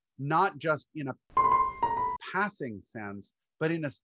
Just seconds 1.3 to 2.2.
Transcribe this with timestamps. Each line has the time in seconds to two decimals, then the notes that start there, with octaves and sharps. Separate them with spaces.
1.37 C6
1.44 B5
1.52 C6
1.83 A#5
1.97 B5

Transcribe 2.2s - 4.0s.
passing sense, but in a